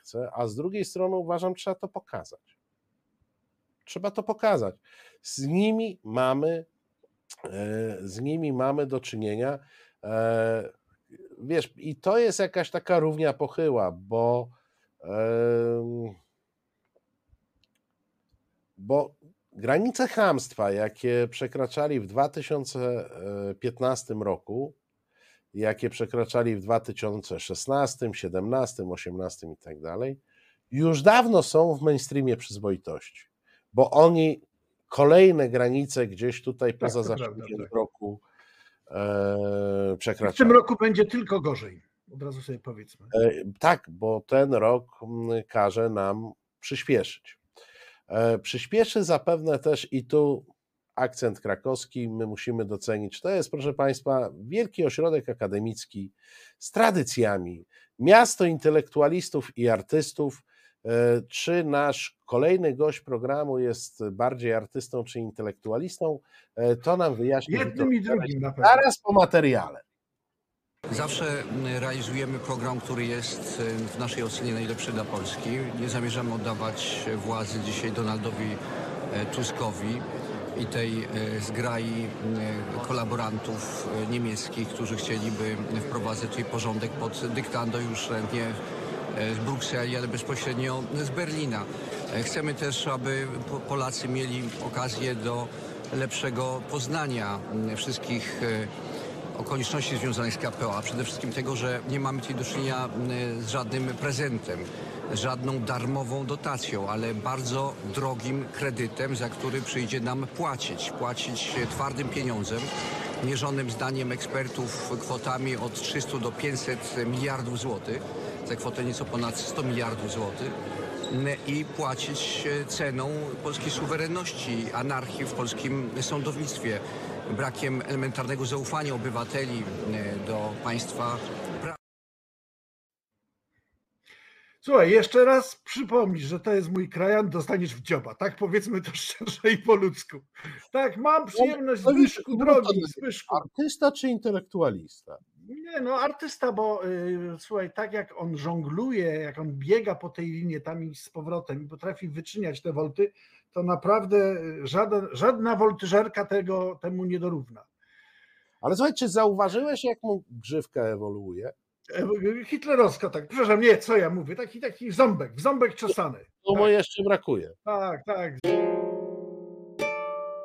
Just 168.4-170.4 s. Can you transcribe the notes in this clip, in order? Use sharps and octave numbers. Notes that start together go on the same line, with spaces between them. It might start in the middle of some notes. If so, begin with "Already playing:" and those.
F3 F#3 G#3
A4 D5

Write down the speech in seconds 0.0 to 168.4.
chce, a z drugiej strony uważam, trzeba to pokazać. Trzeba to pokazać. Z nimi mamy, e, z nimi mamy do czynienia. Wiesz, i to jest jakaś taka równia pochyła, bo bo granice chamstwa, jakie przekraczali w 2015 roku, jakie przekraczali w 2016, 17, 18 i tak dalej, już dawno są w mainstreamie przyzwoitości, bo oni kolejne granice gdzieś tutaj poza Tak, prawda, tak. wzroku e, W przekraczają. tym roku będzie tylko gorzej. Od razu sobie powiedzmy. E, Tak, bo ten rok mm, każe nam przyspieszyć. E, Przyspieszy zapewne też i tu akcent krakowski, my musimy docenić. To jest, proszę Państwa, wielki ośrodek akademicki z tradycjami, miasto intelektualistów i artystów. E, Czy nasz kolejny gość programu jest bardziej artystą czy intelektualistą, e, to nam wyjaśni. Jednym i drugim na pewno. Zaraz po materiale. Zawsze realizujemy program, który jest y, w naszej ocenie najlepszy dla Polski. Nie zamierzamy oddawać władzy dzisiaj Donaldowi e, Tuskowi i tej e, zgrai e, kolaborantów e, niemieckich, którzy chcieliby wprowadzać tutaj porządek pod dyktando już e, nie e, z Brukseli, ale bezpośrednio z Berlina. E, Chcemy też, aby Po- Polacy mieli okazję do lepszego poznania wszystkich e, okoliczności związanych z KPO, a przede wszystkim tego, że nie mamy tutaj do czynienia mm, z żadnym prezentem, żadną darmową dotacją, ale bardzo drogim kredytem, za który przyjdzie nam płacić. Płacić e, twardym pieniądzem, mierzonym zdaniem ekspertów kwotami od 300 do 500 miliardów złotych, za kwotę nieco ponad 100 miliardów złotych. Mm, i płacić e, ceną polskiej suwerenności, anarchii w polskim sądownictwie, brakiem elementarnego zaufania obywateli e, do państwa. Słuchaj, jeszcze raz przypomnij, że to jest mój krajan, dostaniesz w dzioba. Tak powiedzmy to szczerze i po ludzku. Tak, mam przyjemność, No, Zbyszku, drogi Zbyszku. Artysta czy intelektualista? Nie, no artysta, bo y, słuchaj, tak jak on żongluje, jak on biega po tej linie tam i z powrotem i potrafi wyczyniać te wolty, to naprawdę y, żaden, żadna woltyżerka tego, temu nie dorówna. Ale słuchaj, czy zauważyłeś, jak mu grzywka ewoluuje? Hitlerowska, tak, przepraszam, nie, co ja mówię, taki, taki ząbek, ząbek czesany. To mu jeszcze brakuje. Tak, tak,